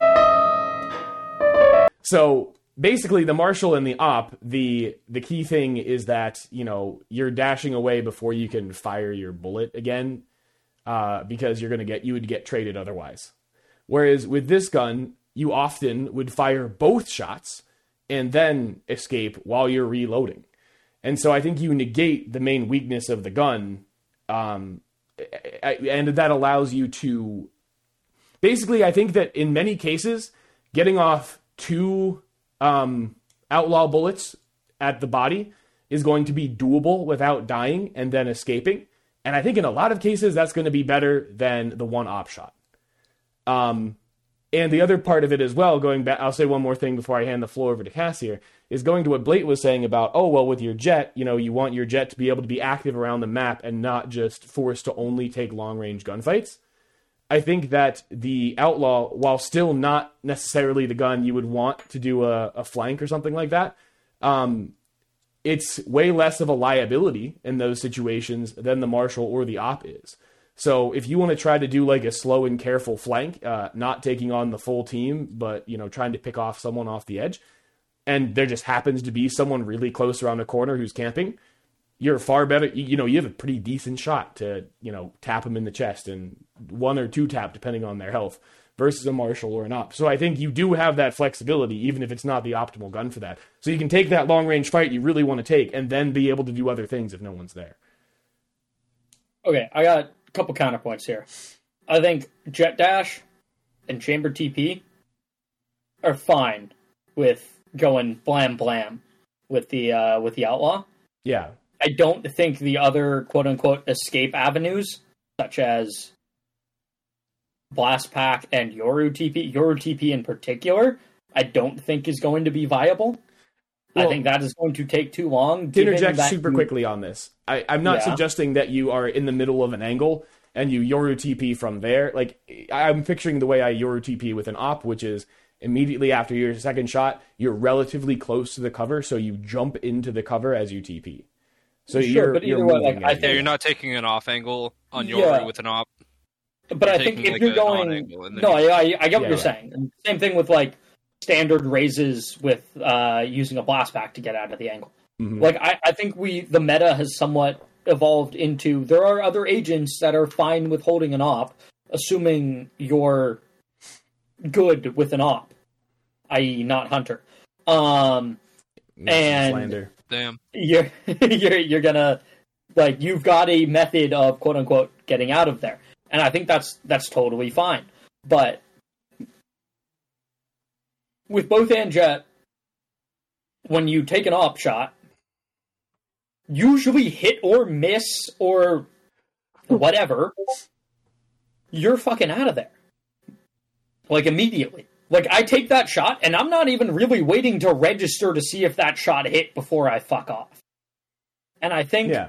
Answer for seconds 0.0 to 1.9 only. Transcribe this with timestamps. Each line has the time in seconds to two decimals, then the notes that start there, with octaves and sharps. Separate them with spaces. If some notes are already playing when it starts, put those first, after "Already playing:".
Already playing: D#5 E5
0.16 D#5
1.40 D5
1.54 D5
1.61 C#5
1.73 E5